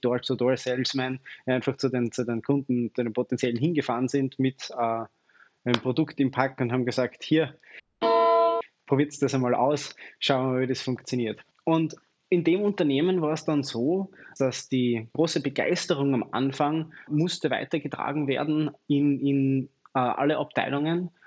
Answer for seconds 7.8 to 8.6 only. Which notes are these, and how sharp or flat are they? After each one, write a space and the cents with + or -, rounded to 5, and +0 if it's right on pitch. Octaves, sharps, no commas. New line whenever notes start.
E4 +35 A#4 -30